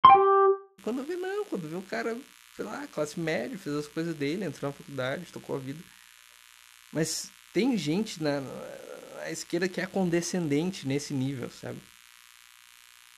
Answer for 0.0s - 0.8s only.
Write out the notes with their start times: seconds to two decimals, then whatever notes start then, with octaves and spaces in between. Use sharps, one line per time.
0.05 C6
0.10 G5
0.15 G4